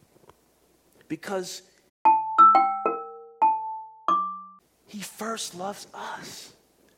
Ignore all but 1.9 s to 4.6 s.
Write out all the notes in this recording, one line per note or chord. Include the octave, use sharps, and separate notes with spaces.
A5
E6
G5
A#4
A5
D6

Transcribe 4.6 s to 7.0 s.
He first loves us.